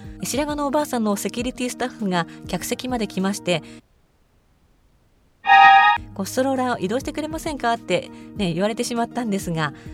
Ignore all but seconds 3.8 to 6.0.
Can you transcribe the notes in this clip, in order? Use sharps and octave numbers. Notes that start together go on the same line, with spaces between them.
G5 G#5 A#5 D#6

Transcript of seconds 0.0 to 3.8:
白髪のおばあさんのセキュリティスタッフが客席まで来まして、